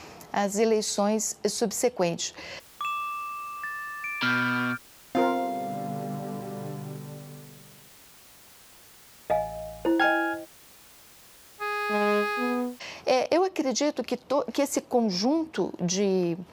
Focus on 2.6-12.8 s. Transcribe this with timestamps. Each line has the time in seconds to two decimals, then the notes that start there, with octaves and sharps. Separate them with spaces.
2.81 D6 E7
3.64 A6
4.04 D7
4.23 B2 F6 G6
5.15 B2 D3 G3 C4 F4 A#4 F5
9.30 A1 D#5 F5 G#5
9.85 E4 C5
10.00 D#5 G5 G#5 F6 G#6
11.60 G#4
11.90 G#3
12.38 B3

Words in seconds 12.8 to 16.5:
É, eu acredito que, to, que esse conjunto de